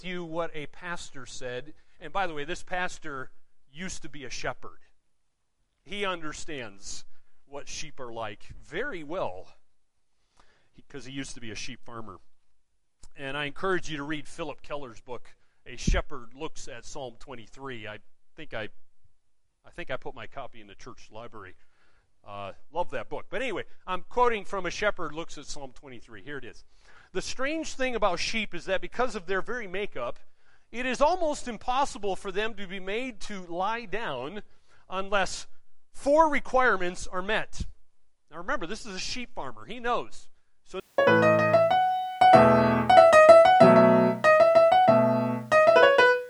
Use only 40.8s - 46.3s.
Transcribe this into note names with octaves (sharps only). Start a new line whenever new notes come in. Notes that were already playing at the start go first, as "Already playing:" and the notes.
C#5
A2 E3 A3 B4
D#5
D#5
E5
F#5
F#5
E2 B2 A3 E5
F#5
E5
D#5
E5
F#5
B2 F#3 A3 E5
E5
D#5
E5
E5
F#5
B2 A3 E5
D#5
E5
B4
C#5
B4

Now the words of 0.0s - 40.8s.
you what a pastor said. And by the way, this pastor used to be a shepherd. He understands what sheep are like very well because he, he used to be a sheep farmer. And I encourage you to read Phillip Keller's book, A Shepherd Looks at Psalm 23. I think I, I think I put my copy in the church library. Uh, love that book. But anyway, I'm quoting from A Shepherd Looks at Psalm 23. Here it is. The strange thing about sheep is that because of their very makeup, it is almost impossible for them to be made to lie down unless four requirements are met. Now remember, this is a sheep farmer. He knows. So,